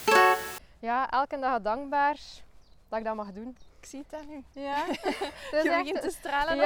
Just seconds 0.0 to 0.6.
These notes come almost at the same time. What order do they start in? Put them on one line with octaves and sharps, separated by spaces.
A4 C#5 F#4